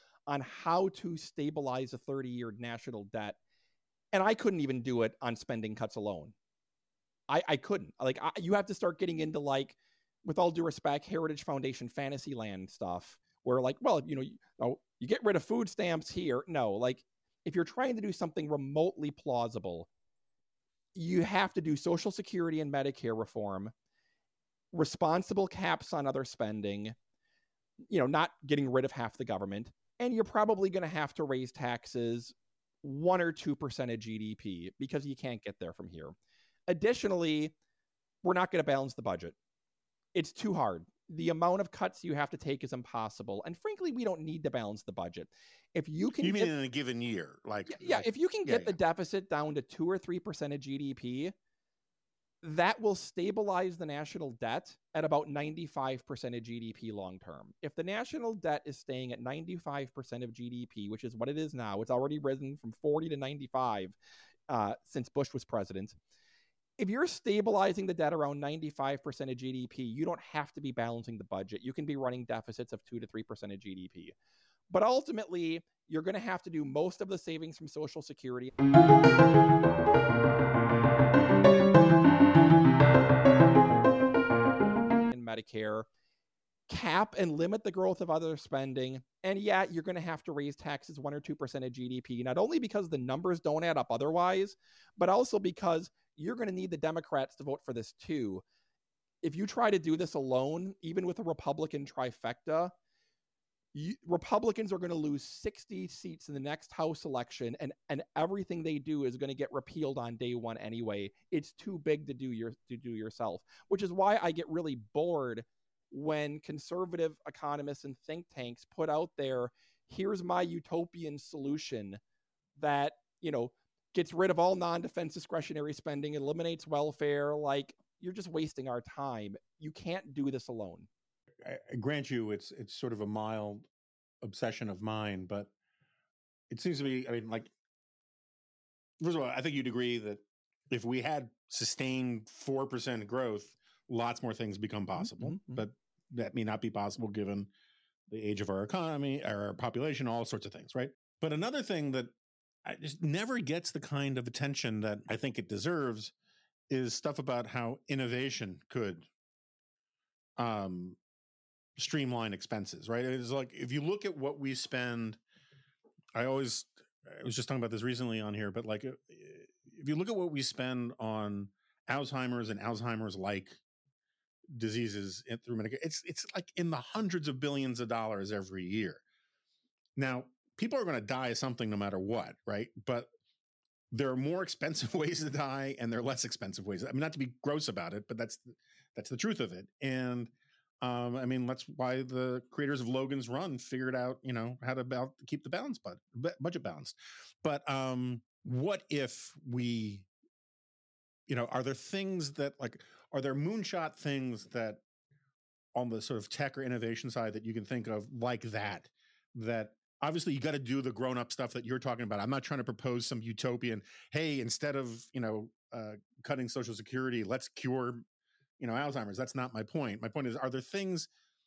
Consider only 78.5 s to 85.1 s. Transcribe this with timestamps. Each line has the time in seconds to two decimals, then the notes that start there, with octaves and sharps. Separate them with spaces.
78.59 C#3
78.74 E3 F4
78.88 E3 G#4
79.03 C3 A#4
79.19 E3 C5
79.34 E3 G#4
79.49 E3
79.63 E2 C5
79.78 E2
79.86 G#4
79.94 C2 A#4
80.09 A#2
80.24 C2
80.39 C2
80.54 A#2
80.69 A#2
80.84 C2
80.99 C2
81.14 G2 C5
81.29 G3
81.44 G3 C#5
81.60 G3
81.74 E3 C5
81.90 E3
82.04 G2
82.20 G2
82.35 E3
82.50 E3
82.64 C3
82.80 C2
82.94 C2 C5
83.09 C2
83.25 C3 C#5
83.40 E3 C5
83.55 C4 G#4
83.70 A#2
83.84 C4 C5
84.00 C4
84.14 C4 A#4
84.30 A#2
84.45 C4
84.60 G#3
84.75 A#3
84.90 A#3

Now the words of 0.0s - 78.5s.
on how to stabilize a 30 year national debt. And I couldn't even do it on spending cuts alone. I, I couldn't. Like, I, you have to start getting into, like, with all due respect, Heritage Foundation Fantasyland stuff, where, like, well, you know, you, oh, you get rid of food stamps here. No, like, if you're trying to do something remotely plausible, you have to do Social Security and Medicare reform responsible caps on other spending, you know, not getting rid of half the government, and you're probably going to have to raise taxes one or two percent of GDP because you can't get there from here. Additionally, we're not going to balance the budget. It's too hard. The amount of cuts you have to take is impossible, and frankly, we don't need to balance the budget. If you can, you mean get, in a given year, like yeah, like, if you can get yeah, the yeah. deficit down to two or three percent of GDP, that will stabilize the national debt at about 95% of GDP long term. If the national debt is staying at 95% of GDP, which is what it is now, it's already risen from 40 to 95 uh, since Bush was president. If you're stabilizing the debt around 95% of GDP, you don't have to be balancing the budget. You can be running deficits of 2 to 3% of GDP. But ultimately, you're going to have to do most of the savings from Social Security